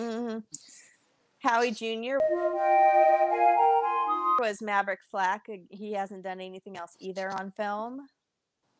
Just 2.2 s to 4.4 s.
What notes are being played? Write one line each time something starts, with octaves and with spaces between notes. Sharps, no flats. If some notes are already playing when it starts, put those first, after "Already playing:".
Already playing: D#5
F4
F4 D#5 G5
F4
F4
A#4 F5 G#5
A#4 G5 A#5
F4 G#5 C6
D#4 C6 D#6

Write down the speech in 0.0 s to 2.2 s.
hmm Howie Jr.